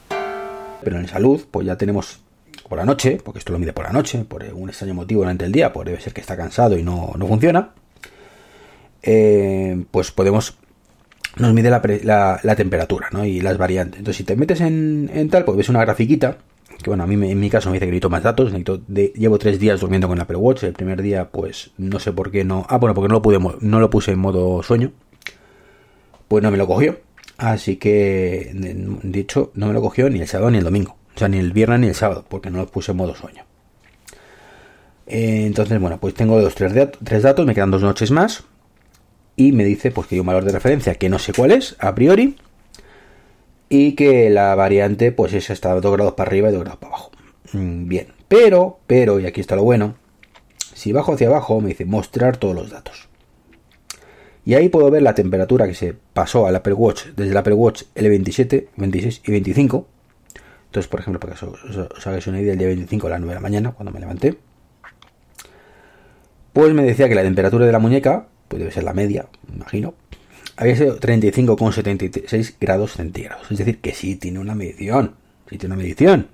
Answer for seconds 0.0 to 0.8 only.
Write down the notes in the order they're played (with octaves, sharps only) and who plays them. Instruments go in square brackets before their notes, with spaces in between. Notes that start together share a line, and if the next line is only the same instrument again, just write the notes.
[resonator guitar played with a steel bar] G#3 A3 G4 F5 F#5